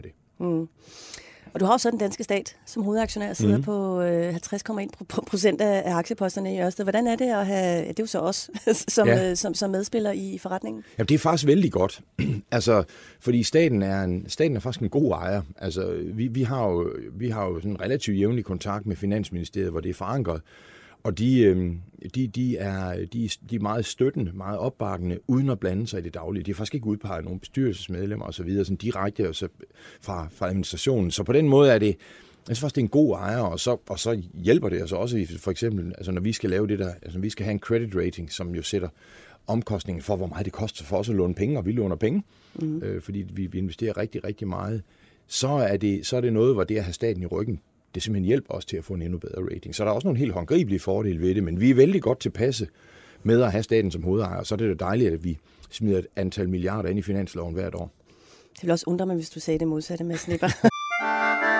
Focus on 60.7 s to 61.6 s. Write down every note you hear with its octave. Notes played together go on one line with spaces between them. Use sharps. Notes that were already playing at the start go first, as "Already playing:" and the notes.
Already playing: D6
F5
A3 D4 G4 G5
F5
A3 E4 G4 D5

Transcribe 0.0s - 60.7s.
det. Mm. Og du har også den danske stat som hovedaktionær, sidder mm. på øh, 50,1 procent af aktieposterne i Ørsted. Hvordan er det at have, det er jo så os, som, ja. øh, som, som medspiller i forretningen? Ja, det er faktisk vældig godt. altså, fordi staten er, en, staten er faktisk en god ejer. Altså, vi, vi har jo, vi har jo sådan relativt jævnlig kontakt med Finansministeriet, hvor det er forankret. Og de, øh, de, de, er, de, de er meget støttende, meget opbakkende, uden at blande sig i det daglige. De har faktisk ikke udpeget nogen bestyrelsesmedlemmer osv., sådan direkte så fra, fra administrationen. Så på den måde er det, jeg synes faktisk, det er en god ejer, og så, og så hjælper det altså også, for eksempel, altså når vi skal lave det der, altså vi skal have en credit rating, som jo sætter omkostningen for, hvor meget det koster for os at låne penge, og vi låner penge, mm. øh, fordi vi, vi investerer rigtig, rigtig meget, så er, det, så er det noget, hvor det at have staten i ryggen, det simpelthen hjælper os til at få en endnu bedre rating. Så der er også nogle helt håndgribelige fordele ved det, men vi er vældig godt tilpasse med at have staten som hovedejer, så er det jo dejligt, at vi smider et antal milliarder ind i finansloven hvert år. Det vil også undre mig, hvis du sagde det modsatte med snipper,